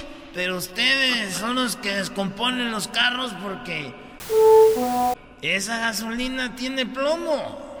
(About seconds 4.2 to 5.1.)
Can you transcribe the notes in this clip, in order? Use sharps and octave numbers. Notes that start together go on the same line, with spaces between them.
A4
B3